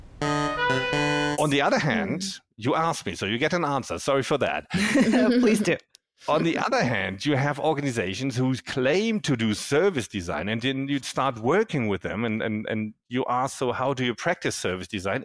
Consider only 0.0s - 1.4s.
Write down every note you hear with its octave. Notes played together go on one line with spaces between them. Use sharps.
D3 D#5
B4
C3
D3